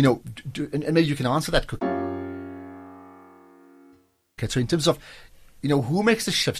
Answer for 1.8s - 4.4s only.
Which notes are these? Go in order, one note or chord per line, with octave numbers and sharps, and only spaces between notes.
F#2 F4 G4 C#5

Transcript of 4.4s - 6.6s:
So, in terms of, you know, who makes the shifts?